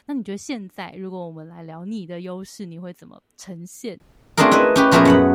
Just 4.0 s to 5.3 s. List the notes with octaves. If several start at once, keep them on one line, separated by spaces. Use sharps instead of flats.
A3 C4 D4 F4 G#4 A#4
E4 B4 D#5 E5
C#4 G4 B4
A#2 F3 A3 B3 G#4 A#4
F#2 F#5 B5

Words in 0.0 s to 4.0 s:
那你觉得现在，如果我们来聊你的优势，你会怎么呈现？